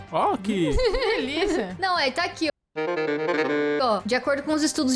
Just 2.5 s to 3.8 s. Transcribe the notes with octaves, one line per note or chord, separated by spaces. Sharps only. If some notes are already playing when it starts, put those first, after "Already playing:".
D#3
F3
D#3
D3
D#3
F3
D3
D#3
C3
D3